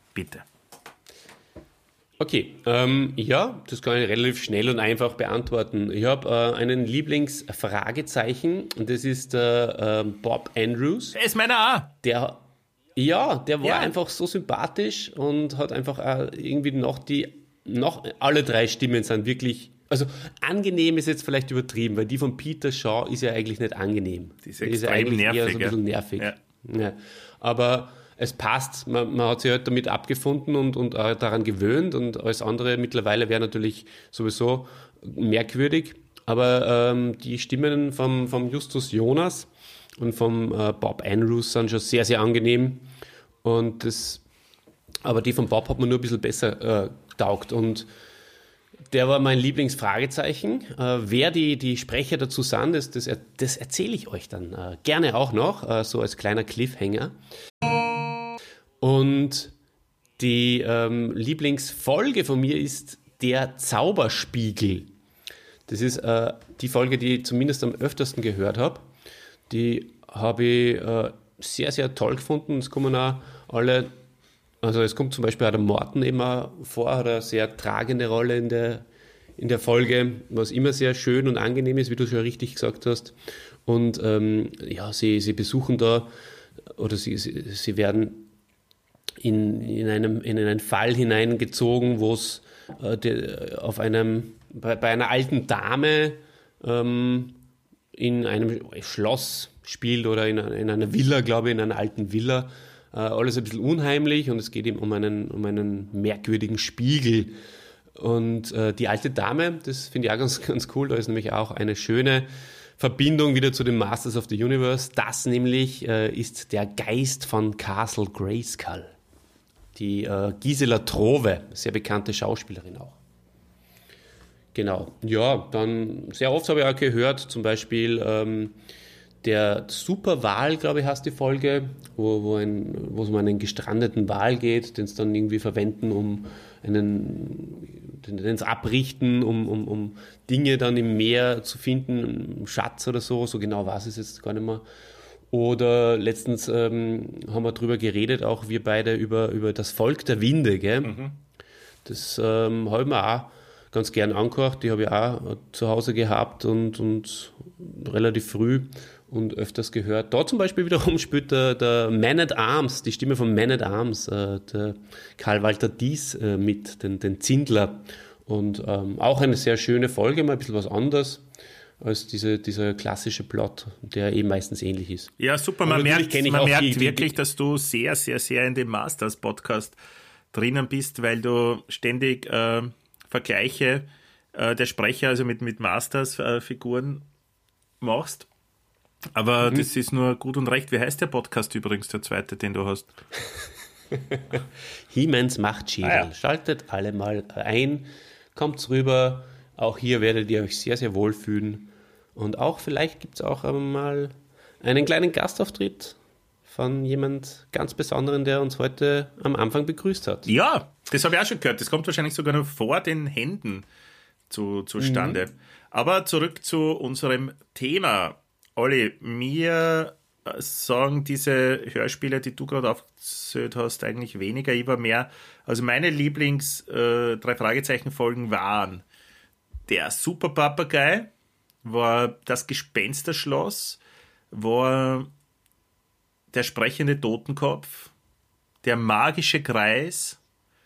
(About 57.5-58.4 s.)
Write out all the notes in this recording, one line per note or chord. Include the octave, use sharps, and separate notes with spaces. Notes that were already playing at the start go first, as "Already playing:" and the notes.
D3 A#3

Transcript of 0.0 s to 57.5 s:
Bitte. Okay, ähm, ja, das kann ich relativ schnell und einfach beantworten. Ich habe äh, einen Lieblingsfragezeichen und das ist äh, äh, Bob Andrews. Er ist meiner auch. Der, ja, der war ja. einfach so sympathisch und hat einfach äh, irgendwie noch die noch alle drei Stimmen sind wirklich, also angenehm ist jetzt vielleicht übertrieben, weil die von Peter Shaw ist ja eigentlich nicht angenehm. Die ist, die ist ja eigentlich nervig, eher so ein bisschen nervig. Ja. Ja. Aber es passt, man, man, hat sich halt damit abgefunden und, und äh, daran gewöhnt und alles andere mittlerweile wäre natürlich sowieso merkwürdig. Aber ähm, die Stimmen vom, vom Justus Jonas und vom äh, Bob Andrews sind schon sehr, sehr angenehm. Und das, aber die von Bob hat man nur ein bisschen besser äh, taugt. Und der war mein Lieblingsfragezeichen. Äh, wer die, die Sprecher dazu sind, das, das, das erzähle ich euch dann äh, gerne auch noch, äh, so als kleiner Cliffhanger.